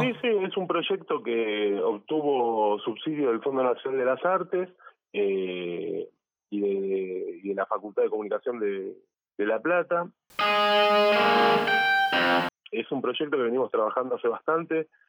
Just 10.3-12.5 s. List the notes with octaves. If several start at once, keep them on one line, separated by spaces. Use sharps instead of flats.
G#4 D#5
G#3 A#3
G5
F2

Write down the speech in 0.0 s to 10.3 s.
Sí, sí, es un proyecto que obtuvo subsidio del Fondo Nacional de las Artes eh, y, de, y de la Facultad de Comunicación de, La Plata.